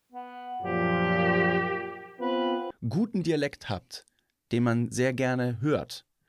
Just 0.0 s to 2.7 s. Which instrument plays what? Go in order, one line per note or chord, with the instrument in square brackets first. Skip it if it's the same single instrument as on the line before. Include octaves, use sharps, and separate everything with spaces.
[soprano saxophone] B3
[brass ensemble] F#2 A#2 F3 [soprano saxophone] G4
[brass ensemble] B3 C4 F4 [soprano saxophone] B4